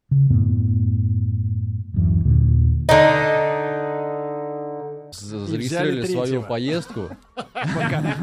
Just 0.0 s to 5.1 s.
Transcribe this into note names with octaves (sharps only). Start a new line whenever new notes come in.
C#3
F#2 A2 B3
D1 F#2 E3
D#2 A#2 D3
D3 D#4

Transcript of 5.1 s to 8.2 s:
зарегистрировали свою поездку, Пока-